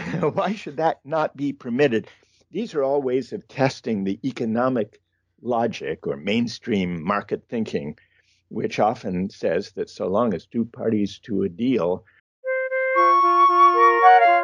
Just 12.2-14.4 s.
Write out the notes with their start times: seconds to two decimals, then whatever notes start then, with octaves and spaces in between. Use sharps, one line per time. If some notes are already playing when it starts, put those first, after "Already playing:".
12.43 C5
12.70 C5
12.96 F4 C#6
13.23 F4
13.48 F4
13.74 A#4
14.00 C#5 F#5
14.19 F5
14.27 F4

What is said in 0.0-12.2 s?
why should that not be permitted? These are all ways of testing the economic logic or mainstream market thinking, which often says that so long as two parties to a deal